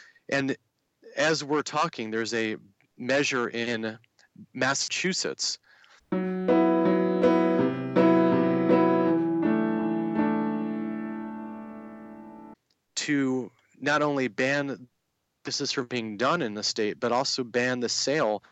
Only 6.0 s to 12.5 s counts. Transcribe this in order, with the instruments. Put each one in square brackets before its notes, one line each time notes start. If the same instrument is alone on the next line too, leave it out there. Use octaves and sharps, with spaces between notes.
[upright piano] F#3
B3 E4
F#3
B3 E4
C3
F#3 B3 E4
C3
F#3 B3 E4
E3
A3 D4
E3
A3 D4